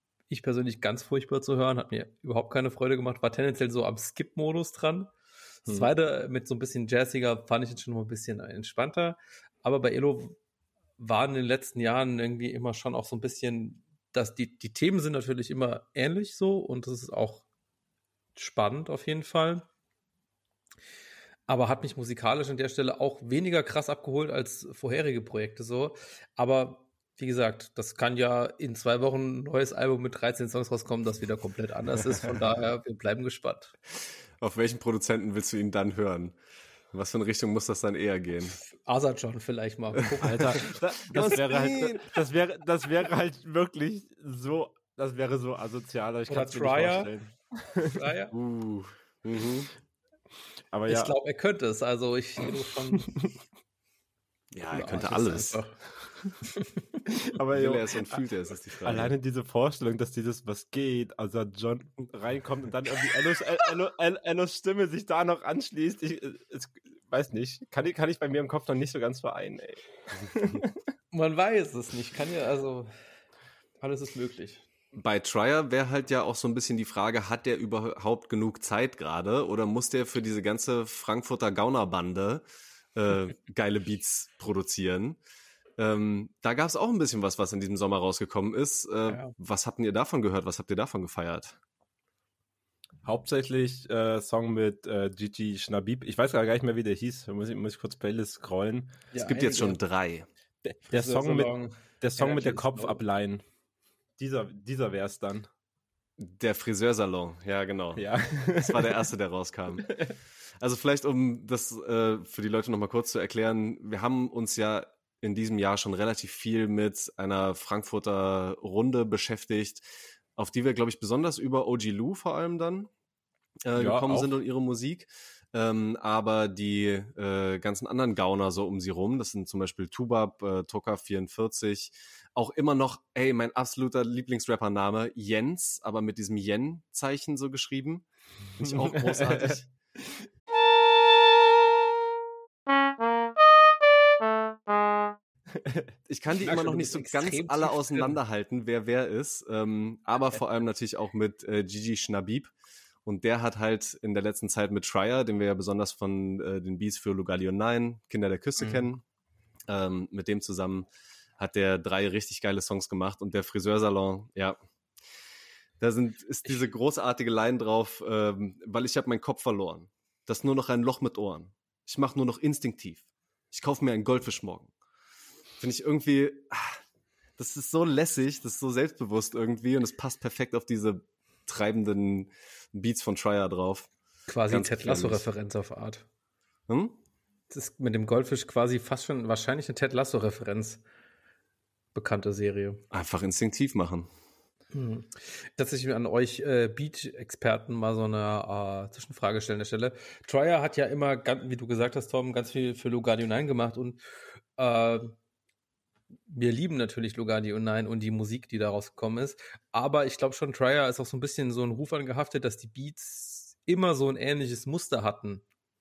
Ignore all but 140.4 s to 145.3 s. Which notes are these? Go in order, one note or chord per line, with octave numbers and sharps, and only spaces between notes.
A#4 A5
C#4
A#3
D#5
D5
A3
G#3